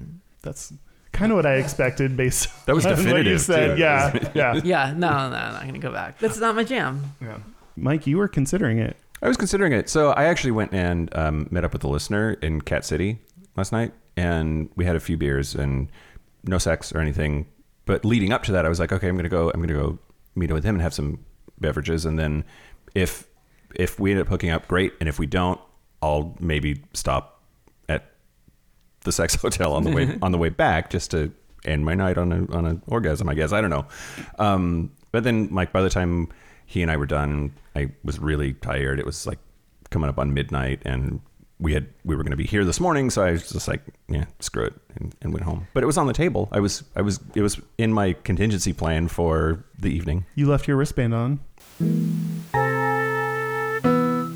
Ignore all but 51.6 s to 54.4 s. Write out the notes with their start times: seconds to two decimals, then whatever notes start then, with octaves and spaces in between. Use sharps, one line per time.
51.80 E3 G#3 A#3
52.54 C3 A4 C5 G#5 A#5 A#6
53.84 E3 B3 E6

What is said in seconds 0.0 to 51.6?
That's kind of what I expected based That was on what you definitive, said. too. Yeah. Yeah. yeah, no, no, I'm not going to go back. That's not my jam. yeah. Mike, you were considering it. I was considering it. So I actually went and um, met up with a listener in Cat City last night, and we had a few beers and no sex or anything. But leading up to that, I was like, okay, I'm gonna go. I'm gonna go meet up with him and have some beverages, and then if if we end up hooking up, great. And if we don't, I'll maybe stop at the sex hotel on the way on the way back just to end my night on a on an orgasm. I guess I don't know. Um, but then, like by the time he and I were done, I was really tired. It was like coming up on midnight, and we had we were going to be here this morning, so I was just like, yeah, screw it, and, and went home. But it was on the table. I was I was it was in my contingency plan for the evening. You left your wristband on.